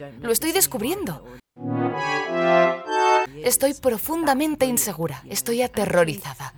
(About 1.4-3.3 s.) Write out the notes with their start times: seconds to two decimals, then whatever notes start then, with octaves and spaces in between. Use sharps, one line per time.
1.58 A#2 D#3 B3 C#4
1.93 D3 G4 C#5 G#5 B5
2.26 F3 C4 F4 G4 E5
2.86 D#4 F#4 A4 A5 G6